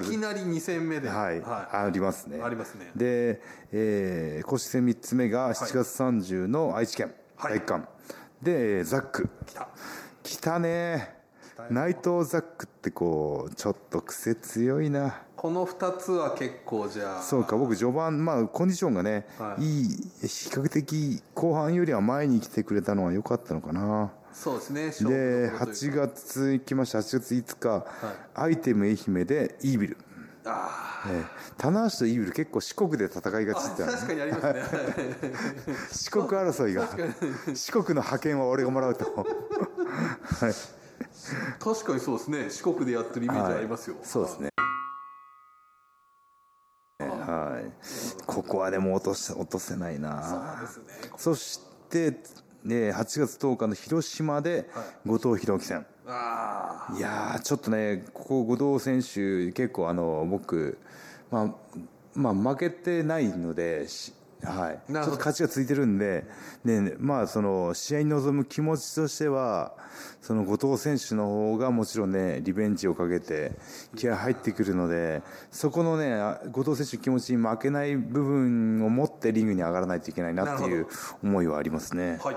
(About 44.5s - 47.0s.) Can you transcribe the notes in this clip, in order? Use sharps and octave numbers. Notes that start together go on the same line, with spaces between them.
C#6 D#6 F6 B6